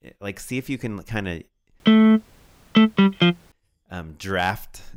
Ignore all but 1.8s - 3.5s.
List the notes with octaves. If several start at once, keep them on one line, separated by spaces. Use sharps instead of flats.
A3
A3
G3
F3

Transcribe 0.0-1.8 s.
like see if you can kind of